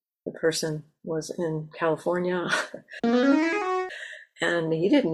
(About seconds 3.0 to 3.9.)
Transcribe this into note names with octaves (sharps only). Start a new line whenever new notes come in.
A#3
B3
C#4
D#4
E4
G#4
F#4